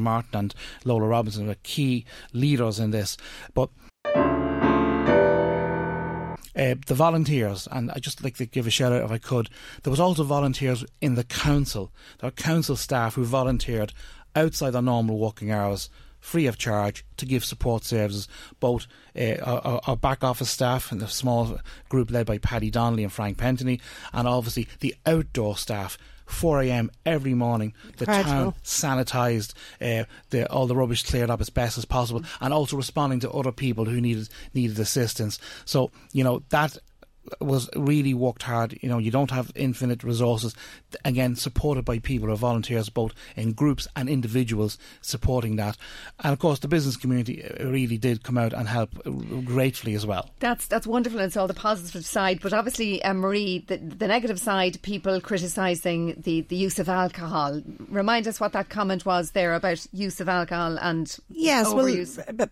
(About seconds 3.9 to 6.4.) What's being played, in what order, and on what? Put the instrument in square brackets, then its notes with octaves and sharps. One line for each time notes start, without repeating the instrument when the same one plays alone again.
[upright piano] D5
D2 C#3 F3 A3 E5
D2 C#3 F3 A3
E1 E2 E3 G3 D5